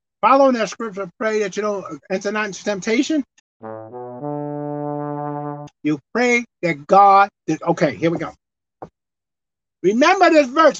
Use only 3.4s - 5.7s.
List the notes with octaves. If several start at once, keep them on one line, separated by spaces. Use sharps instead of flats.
A2
B2
D3